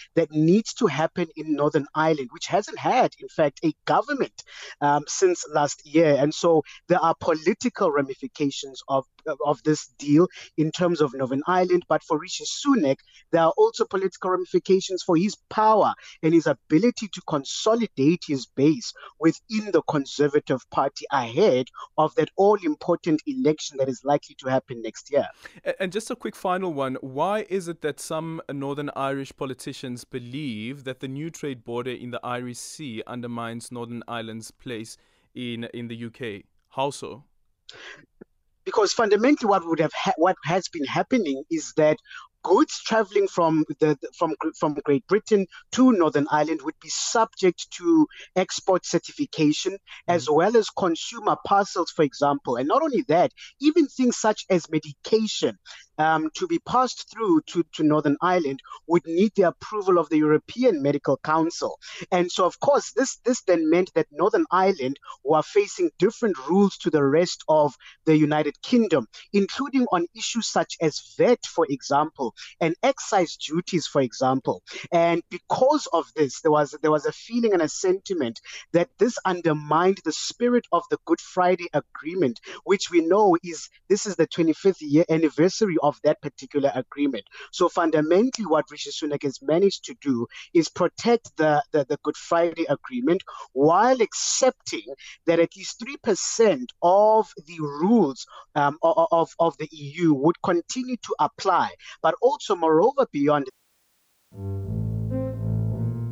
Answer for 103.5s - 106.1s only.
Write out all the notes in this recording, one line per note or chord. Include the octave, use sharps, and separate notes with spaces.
G2
A1
C4
A1
A#2